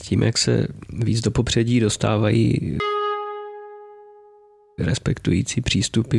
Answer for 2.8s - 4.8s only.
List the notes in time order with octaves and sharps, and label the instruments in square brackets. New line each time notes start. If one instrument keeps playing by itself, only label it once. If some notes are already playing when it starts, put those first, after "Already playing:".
Already playing: [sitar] G#4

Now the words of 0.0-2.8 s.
tím, jak se víc do popředí dostávají